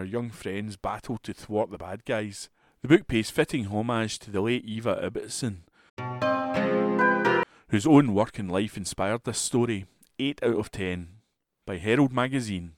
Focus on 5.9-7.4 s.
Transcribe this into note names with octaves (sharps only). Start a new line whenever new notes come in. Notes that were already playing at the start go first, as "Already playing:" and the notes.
B2
C4 D#5
C#3 F3 G#3
B4 G5
C3 F4 G4 A#4 E6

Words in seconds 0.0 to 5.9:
young friends battle to thwart the bad guys. The book pays fitting homage to the late Eva Ibbotson,